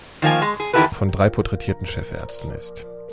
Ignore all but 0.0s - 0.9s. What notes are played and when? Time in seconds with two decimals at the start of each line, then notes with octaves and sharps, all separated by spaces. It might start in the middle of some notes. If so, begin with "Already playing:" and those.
0.22 D#3 F3 A#3 G#5
0.42 G#3
0.60 G#4
0.73 E2 D#3 E4 G4 A4 B4